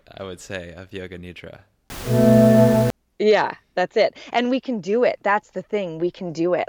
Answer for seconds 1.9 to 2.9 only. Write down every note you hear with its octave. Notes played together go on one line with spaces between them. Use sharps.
B2 A3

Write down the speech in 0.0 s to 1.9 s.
I would say of yoga nidra.